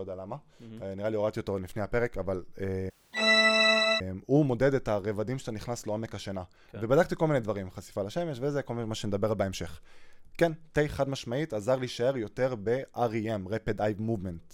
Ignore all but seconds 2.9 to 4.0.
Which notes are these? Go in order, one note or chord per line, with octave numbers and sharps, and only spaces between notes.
A3 E6 B6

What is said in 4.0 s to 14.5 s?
הוא מודד את הרבדים שאתה נכנס לעומק השינה. כן. ובדקתי כל מיני דברים, חשיפה לשמש וזה, כל מיני מה שנדבר בהמשך. כן, תה חד משמעית עזר להישאר יותר ב-REM, Rapid Eye Movement.